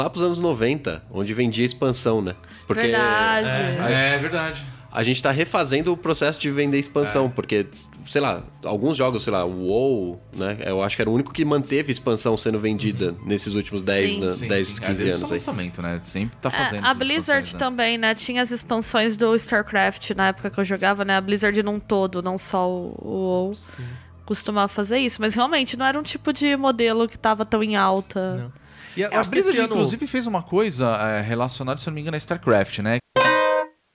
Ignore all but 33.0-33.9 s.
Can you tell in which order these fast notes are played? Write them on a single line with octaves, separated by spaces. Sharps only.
C5 B4 D#4